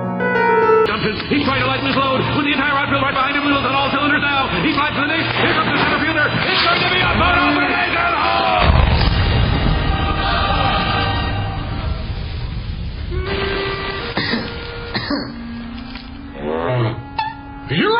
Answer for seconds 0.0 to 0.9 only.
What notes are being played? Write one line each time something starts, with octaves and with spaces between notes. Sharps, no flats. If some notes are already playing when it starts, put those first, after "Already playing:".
Already playing: B2 F#3 A#3 C#5
B4
A#4
A4
A4